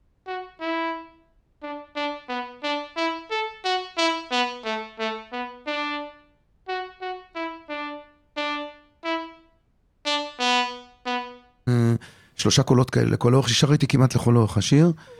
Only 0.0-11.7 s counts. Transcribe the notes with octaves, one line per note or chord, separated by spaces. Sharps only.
F#4
E4
D4
D4
B3
D4
E4
A4
F#4
E4
B3
A3
A3
B3
D4
F#4
F#4
E4
D4
D4
E4
D4
B3
B3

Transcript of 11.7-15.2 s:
אה, שלושה קולות כאלה, לכל אורך, ששרתי כמעט לכל אורך השיר,